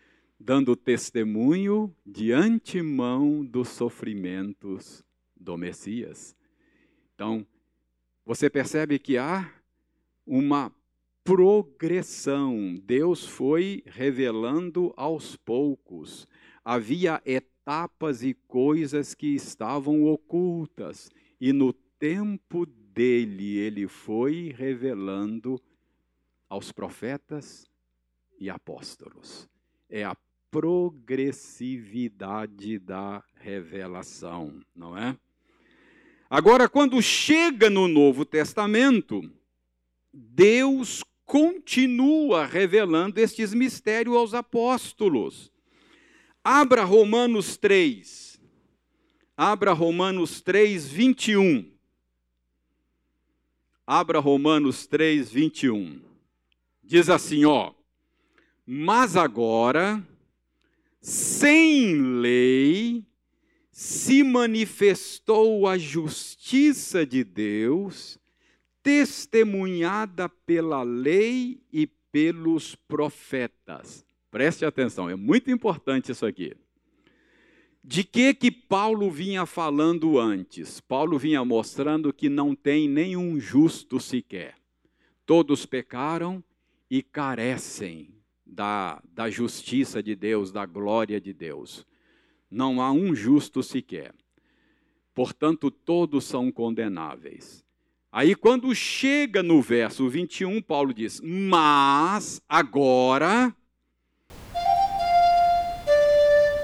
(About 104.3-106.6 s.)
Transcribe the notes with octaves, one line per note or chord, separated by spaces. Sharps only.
F5
G5
G5
F5
D5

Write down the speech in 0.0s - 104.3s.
dando testemunho de antemão dos sofrimentos do Messias. Então, você percebe que há uma progressão. Deus foi revelando aos poucos. Havia etapas e coisas que estavam ocultas. E no tempo dele ele foi revelando aos profetas e apóstolos. É a progressividade da revelação, não é? Agora, quando chega no Novo Testamento, Deus continua revelando estes mistérios aos apóstolos. Abra Romanos 3. Abra Romanos 3, 21. Abra Romanos 3, 21. Diz assim, ó. Mas agora, sem lei, se manifestou a justiça de Deus, testemunhada pela lei e pelos profetas. Preste atenção, é muito importante isso aqui. De que que Paulo vinha falando antes? Paulo vinha mostrando que não tem nenhum justo sequer. Todos pecaram e carecem da, da justiça de Deus, da glória de Deus. Não há um justo sequer. Portanto, todos são condenáveis. Aí, quando chega no verso 21, Paulo diz: Mas agora